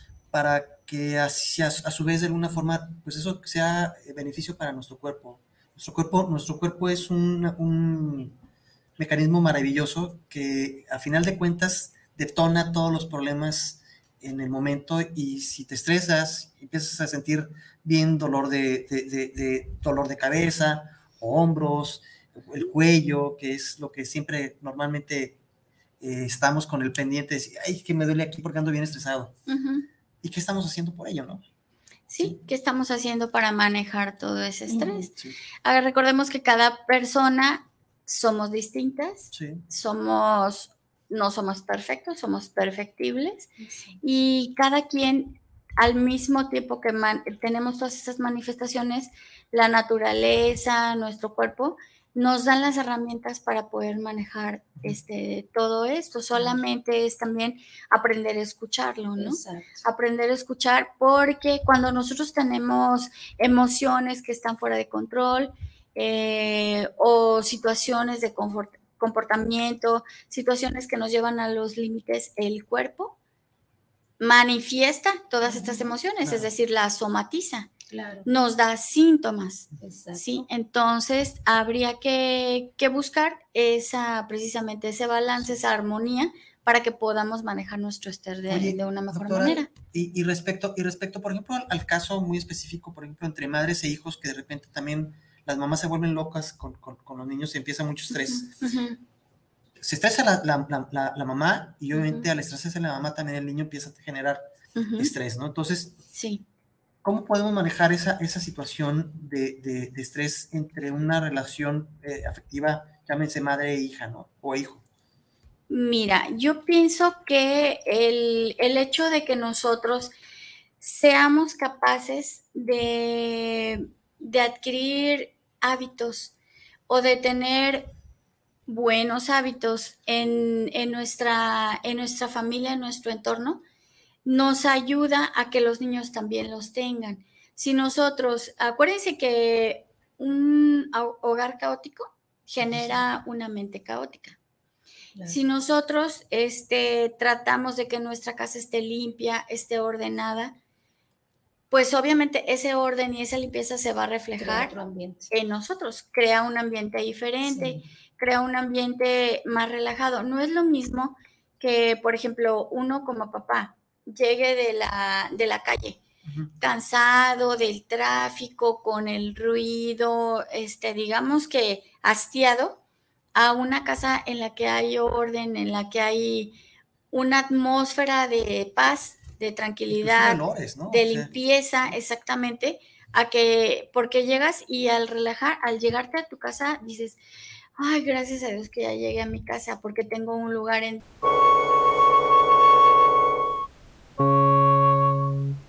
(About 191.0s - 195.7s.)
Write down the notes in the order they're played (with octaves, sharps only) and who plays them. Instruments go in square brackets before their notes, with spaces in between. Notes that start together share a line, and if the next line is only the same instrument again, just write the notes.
[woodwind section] C#2 D3 B4 C#6
[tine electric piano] C#3 [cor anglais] C#5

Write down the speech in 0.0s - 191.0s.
para que a, a, su vez de alguna forma, pues eso sea beneficio para nuestro cuerpo, nuestro cuerpo, nuestro cuerpo es un, mecanismo maravilloso que a final de cuentas detona todos los problemas en el momento y si te estresas, empiezas a sentir bien dolor de, dolor de cabeza, o hombros, el cuello, que es lo que siempre normalmente eh, estamos con el pendiente de decir, ay, que me duele aquí porque ando bien estresado. ¿Y qué estamos haciendo por ello, no? ¿sí? ¿Qué estamos haciendo para manejar todo ese estrés? recordemos que cada persona somos distintas, somos, no somos perfectos, somos perfectibles. Y cada quien al mismo tiempo que tenemos todas esas manifestaciones, la naturaleza, nuestro cuerpo, nos dan las herramientas para poder manejar este, todo esto. Solamente es también aprender a escucharlo, ¿no? Aprender a escuchar porque cuando nosotros tenemos emociones que están fuera de control eh, o situaciones de comportamiento, situaciones que nos llevan a los límites, el cuerpo manifiesta todas estas emociones, es decir, las somatiza nos da síntomas. ¿sí? Entonces, habría que, buscar esa, precisamente ese balance, esa armonía para que podamos manejar nuestro estrés de, una mejor manera. Y, respecto, y respecto, por ejemplo, al, caso muy específico, por ejemplo, entre madres e hijos, que de repente también las mamás se vuelven locas con, los niños y empieza mucho estrés. Se estresa la, mamá y obviamente al estresarse la mamá también el niño empieza a generar estrés, ¿no? Entonces, sí ¿Cómo podemos manejar esa, esa situación de, estrés entre una relación eh, afectiva, llámense madre e hija, ¿no? O hijo. Mira, yo pienso que el, el hecho de que nosotros seamos capaces de, de adquirir hábitos o de tener buenos hábitos en, nuestra, en nuestra familia, en nuestro entorno, nos ayuda a que los niños también los tengan. Si nosotros, acuérdense que un hogar caótico genera una mente caótica. Si nosotros este, tratamos de que nuestra casa esté limpia, esté ordenada, pues obviamente ese orden y esa limpieza se va a reflejar en nosotros, crea un ambiente diferente, crea un ambiente más relajado. No es lo mismo que, por ejemplo, uno como papá llegue de la, de la calle, cansado del tráfico, con el ruido, este, digamos que hastiado, a una casa en la que hay orden, en la que hay una atmósfera de paz, de tranquilidad, de limpieza, exactamente, a que, porque llegas y al relajar, al llegarte a tu casa, dices, ay, gracias a Dios que ya llegué a mi casa, porque tengo un lugar en